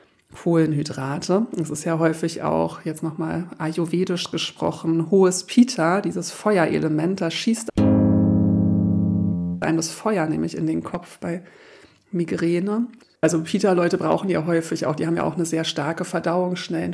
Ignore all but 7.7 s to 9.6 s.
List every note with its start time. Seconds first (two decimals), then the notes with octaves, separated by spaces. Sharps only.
7.78 F2 G#2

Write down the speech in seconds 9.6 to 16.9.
einem das Feuer nämlich in den Kopf bei Migräne. Also Pita-Leute brauchen ja häufig auch, die haben ja auch eine sehr starke Verdauung, schnellen